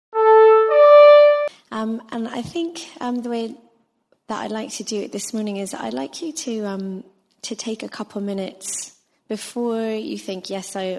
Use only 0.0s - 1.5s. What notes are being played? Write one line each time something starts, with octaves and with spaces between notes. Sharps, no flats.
A4
D5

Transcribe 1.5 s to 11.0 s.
Um, and I think um, the way that I'd like to do it this morning is I'd like you to um, to take a couple minutes before you think, yes, I